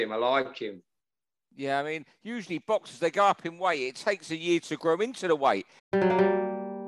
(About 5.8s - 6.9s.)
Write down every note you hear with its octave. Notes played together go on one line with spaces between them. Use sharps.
G3
F#3
A#3
G3